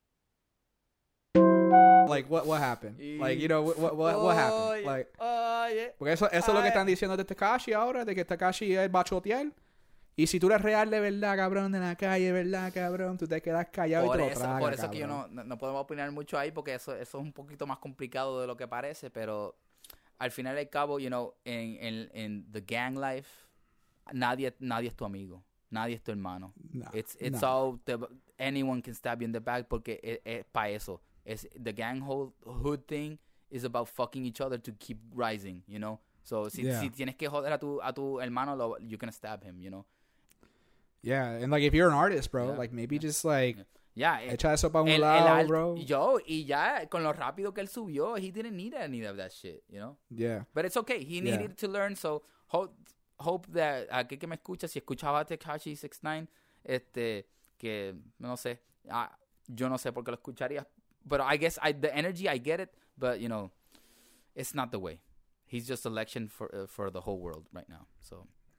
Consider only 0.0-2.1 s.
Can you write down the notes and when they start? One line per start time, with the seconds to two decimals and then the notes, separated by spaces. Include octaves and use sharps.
1.35 F#3 E4 C5
1.73 F#5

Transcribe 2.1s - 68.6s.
Like what? What happened? Like you know what? What? What, what happened? Like, oye. porque eso, eso es lo que están diciendo de Takashi ahora, de que Takashi él va a chotear. Y si tú eres real de verdad, cabrón, de la calle, verdad, cabrón, tú te quedas callado y Por te lo eso, tragas, por eso que yo cabrón. no, no, no podemos opinar mucho ahí porque eso, eso es un poquito más complicado de lo que parece, pero al final y al cabo, you know, en, en, en the gang life, nadie, nadie es tu amigo, nadie es tu hermano. No, it's it's no. all, the- anyone can stab you in the back porque es, es para eso. Es, the gang hood thing is about fucking each other to keep rising, you know. So, si, Yeah. si tienes que joder a tu, a tu hermano, lo, you can stab him, you know. Yeah, and like if you're an artist, bro, Yeah, like maybe just like Ya, eh, echa eso para un el- lado, bro. Yo, y ya, con lo rápido que él subió, he didn't need any of that shit, you know? Yeah. But it's okay, he Yeah. needed to learn, so hope, hope that, aquí que me escucha, si escuchaba a Tekashi 69, este, que, no sé, ah, yo no sé por qué lo escucharía, but I guess I, the energy, I get it, but, you know, it's not the way. He's just election for, uh, for the whole world right now, so.